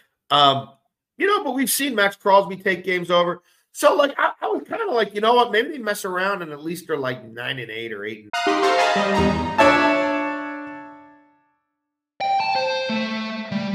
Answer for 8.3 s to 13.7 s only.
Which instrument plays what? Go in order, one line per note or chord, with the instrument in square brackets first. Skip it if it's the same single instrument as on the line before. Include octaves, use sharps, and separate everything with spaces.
[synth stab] F5 A#5 D#6 F#6
D#4 G4 C6
A4 C5 F5 A#5 C6 C#6
D#5 F5 G#5 A5 B5
G3 D#5
E2 D#4 A#5
[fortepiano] D4 C#5 E5 A5
[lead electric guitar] G5
A5
C5
A3
G3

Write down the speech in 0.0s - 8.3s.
Um, you know, but we've seen Maxx Crosby take games over. So, like, I, I was kind of like, you know what? Maybe they mess around and at least they're like nine and eight or eight and